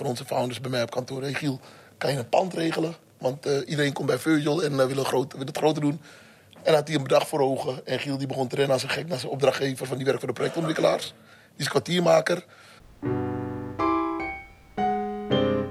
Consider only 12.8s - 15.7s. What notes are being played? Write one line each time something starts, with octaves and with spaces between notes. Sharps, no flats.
G2 B2
E4 G4 G#5 C6 D6
G5 C#7
G#3 F#5
G2 C3 G#3 C4 D5 G7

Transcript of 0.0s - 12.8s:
van onze founders bij mij op kantoor: Hey Giel, kan je een pand regelen? Want uh, iedereen komt bij Virgil en uh, wil, groot, wil het groter doen. En had hij een bedrag voor ogen. En Giel die begon te rennen als een gek naar zijn opdrachtgever van die werk voor de projectontwikkelaars. Die is kwartiermaker.